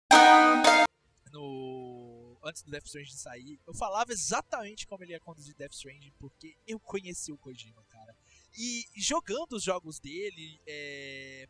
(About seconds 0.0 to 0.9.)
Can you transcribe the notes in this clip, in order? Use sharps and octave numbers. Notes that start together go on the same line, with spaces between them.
B3 C4 D#4 G5
D#4 F5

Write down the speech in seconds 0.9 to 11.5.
no antes do Death Stranding sair, eu falava exatamente como ele ia conduzir Death Stranding, porque eu conheci o Kojima, cara. E jogando os jogos dele, é...